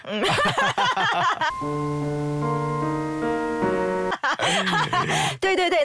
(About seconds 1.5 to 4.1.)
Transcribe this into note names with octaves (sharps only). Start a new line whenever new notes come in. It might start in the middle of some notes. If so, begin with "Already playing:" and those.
Already playing: C6
D3
D3
A#3 C6
D#4
A#3
F#3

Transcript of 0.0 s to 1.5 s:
嗯，